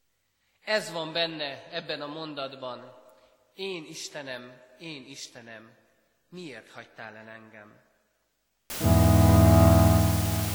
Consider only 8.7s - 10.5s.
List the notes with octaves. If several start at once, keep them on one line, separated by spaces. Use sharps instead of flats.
E2 G#2